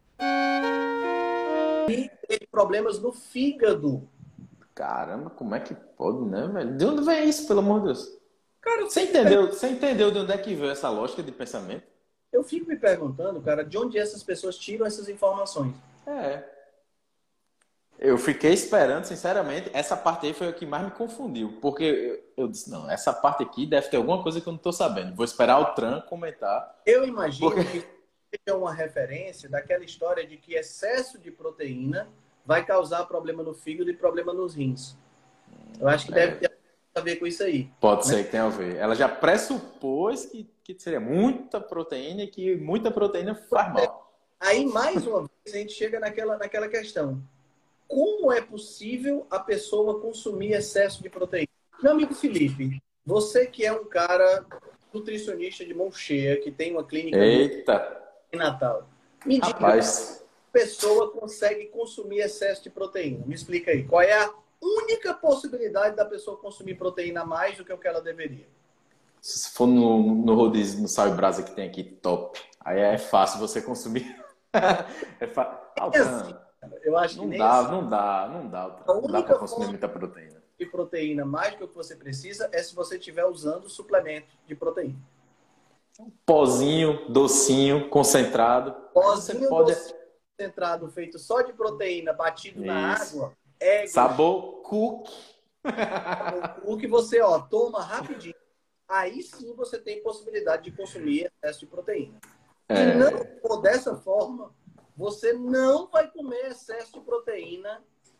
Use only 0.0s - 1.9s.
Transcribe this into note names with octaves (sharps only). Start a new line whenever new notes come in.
C#4 F#5 G5
A#4
F4
D#4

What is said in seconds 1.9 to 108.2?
e ter problemas no fígado. Caramba, como é que pode, né, velho? De onde vem isso, pelo amor de Deus? Cara, Você entendeu, você entendeu de onde é que veio essa lógica de pensamento? eu fico me perguntando, cara, de onde essas pessoas tiram essas informações. É. Eu fiquei esperando, sinceramente, essa parte aí foi o que mais me confundiu. Porque eu, eu disse, não, essa parte aqui deve ter alguma coisa que eu não tô sabendo. Vou esperar o Tran comentar. Eu imagino Porque- que seja uma referência daquela história de que excesso de proteína vai causar problema no fígado e problema nos rins. Eu acho que É. deve ter a ver com isso aí. Pode ser que tenha a ver. Ela já pressupôs que, que seria muita proteína e que muita proteína faz mal. Aí, mais uma vez, a gente chega naquela, naquela questão. Como é possível a pessoa consumir excesso de proteína? Meu amigo Felipe, você que é um cara nutricionista de mão cheia, que tem uma clínica Eita, em Natal, me diga, rapaz. a pessoa consegue consumir excesso de proteína? Me explica aí. Qual é a única possibilidade da pessoa consumir proteína a mais do que o que ela deveria? Se for no, no rodízio, no sal e brasa que tem aqui, top. Aí é fácil você consumir. é fa... Altran, Eu acho que não nem dá, não dá, não dá. Não dá única pra consumir muita proteína. de proteína mais do que o que você precisa é se você estiver usando suplemento de proteína. Pozinho, docinho, concentrado. Pozinho pode... doce concentrado feito só de proteína batido na Isso. água é Sabor cookie. o que você ó, toma rapidinho. Aí sim você tem possibilidade de consumir excesso de proteína. É, não for dessa forma, você não vai comer excesso de proteína